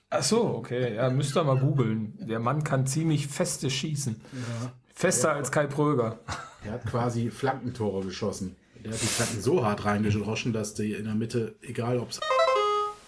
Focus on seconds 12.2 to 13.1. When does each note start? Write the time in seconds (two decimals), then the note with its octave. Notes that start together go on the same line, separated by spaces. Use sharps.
12.22 D#5
12.30 C5
12.39 E5
12.47 C5
12.55 G#4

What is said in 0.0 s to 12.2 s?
Ach so, okay. Ja, müsst ihr mal googeln. Der Mann kann ziemlich feste schießen. Ja. Fester als Kai Pröger. Er hat quasi Flankentore geschossen. Der hat die Flanken so hart reingeroschen, dass die in der Mitte, egal ob es